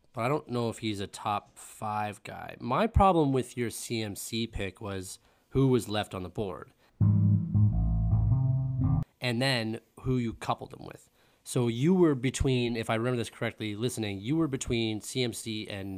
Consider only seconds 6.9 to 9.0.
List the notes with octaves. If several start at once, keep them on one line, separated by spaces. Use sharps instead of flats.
G#2 E3 F3 G3
G#2
A1
A1 D2 A2
C3
D#1 D#2 C4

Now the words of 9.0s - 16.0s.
and then who you coupled him with. So you were between, if I remember this correctly, listening, you were between CMC and